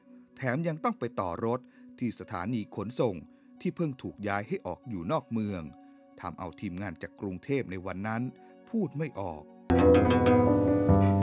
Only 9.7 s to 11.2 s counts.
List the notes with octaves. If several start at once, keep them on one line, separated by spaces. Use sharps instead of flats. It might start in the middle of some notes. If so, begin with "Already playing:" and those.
Already playing: F2 B2
G2
F2
G#2
B3
B2
G#2 B3
D4
D4
G2